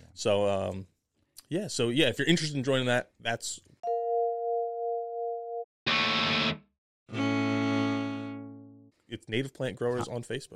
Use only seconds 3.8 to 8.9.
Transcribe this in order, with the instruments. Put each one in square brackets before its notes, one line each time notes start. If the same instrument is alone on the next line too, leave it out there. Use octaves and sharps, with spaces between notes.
[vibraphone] A#4 F5
[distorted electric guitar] D#2 A3
[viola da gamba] A2 C#4